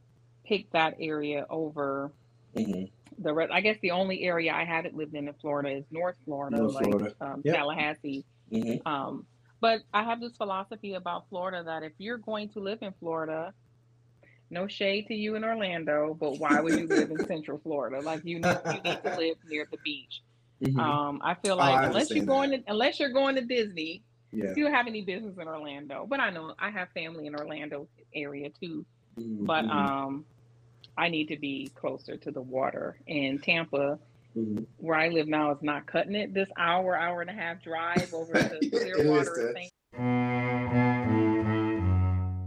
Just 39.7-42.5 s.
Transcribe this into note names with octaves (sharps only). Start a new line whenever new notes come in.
B2
B2
A2
A2
F#2